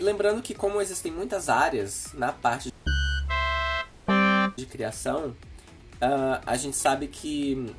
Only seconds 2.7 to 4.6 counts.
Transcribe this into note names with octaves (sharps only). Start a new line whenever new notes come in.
C#2 F#6 G6
C5 E5
G3 C4 D5 G5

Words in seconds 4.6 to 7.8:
de criação, ah, a gente sabe que